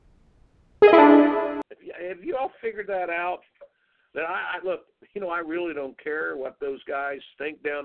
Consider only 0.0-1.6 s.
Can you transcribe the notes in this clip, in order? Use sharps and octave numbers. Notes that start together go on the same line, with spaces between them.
G#4
D#5
E4
D4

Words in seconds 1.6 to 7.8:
Have you, have you all figured that out? That I, I look, you know, I really don't care what those guys think down